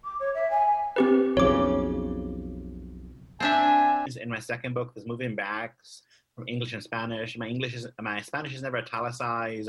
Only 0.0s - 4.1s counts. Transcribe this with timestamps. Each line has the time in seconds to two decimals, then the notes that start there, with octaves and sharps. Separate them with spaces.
0.04 D6
0.20 C#5
0.34 E5
0.50 G#5
0.96 C4 G4 B4
1.37 B1 F2 C#3 C#5 D6
3.40 C4 D4 E5 G#5